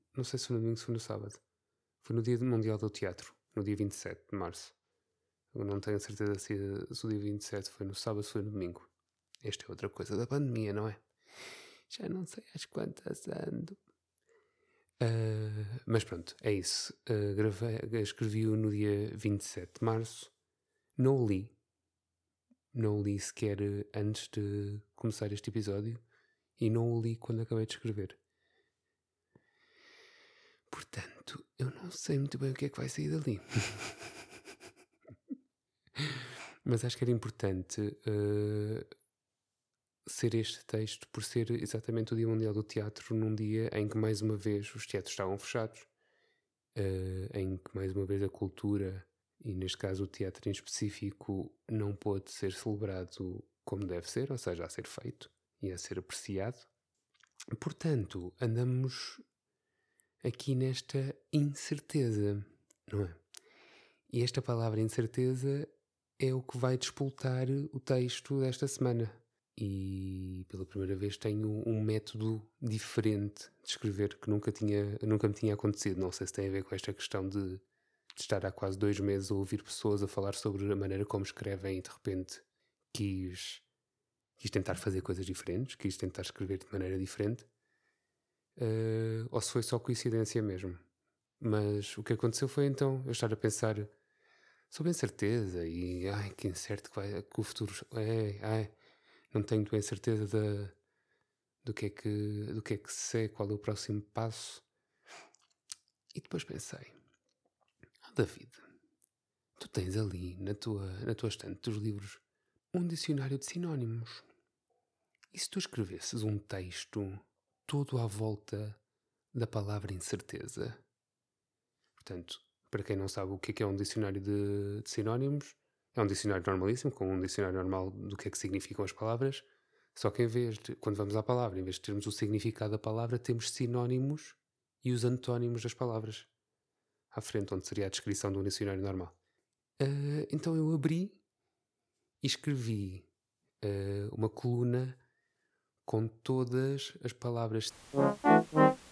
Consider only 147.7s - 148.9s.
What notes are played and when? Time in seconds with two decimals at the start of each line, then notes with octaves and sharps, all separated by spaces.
147.93 C#3 F3 G#3
148.24 E3 A3 D4 F#4
148.53 D#3 G3 C4